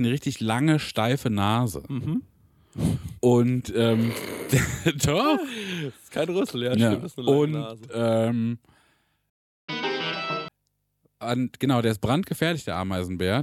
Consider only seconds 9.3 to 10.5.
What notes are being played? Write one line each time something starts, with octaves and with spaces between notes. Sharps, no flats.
D#3 A#3 B3
C4 D#4 G4 G#4
E3
F3 G3 E5
D#3 F#3